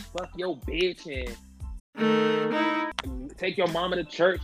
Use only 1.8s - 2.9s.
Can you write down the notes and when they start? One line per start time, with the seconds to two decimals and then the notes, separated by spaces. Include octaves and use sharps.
1.97 D#3 A3
2.53 D#4 E4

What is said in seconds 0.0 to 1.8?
fuck your bitch and